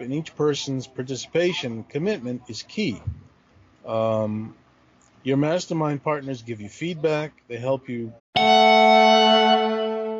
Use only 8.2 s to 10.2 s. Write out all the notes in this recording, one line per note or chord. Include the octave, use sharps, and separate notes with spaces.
A3 F#5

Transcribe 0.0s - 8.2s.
and each person's participation commitment is key. Um, your mastermind partners give you feedback, they help you